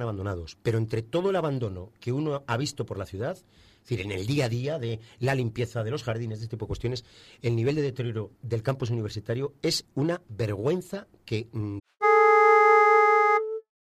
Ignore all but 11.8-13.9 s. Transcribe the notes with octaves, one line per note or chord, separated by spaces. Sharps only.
G#4 A4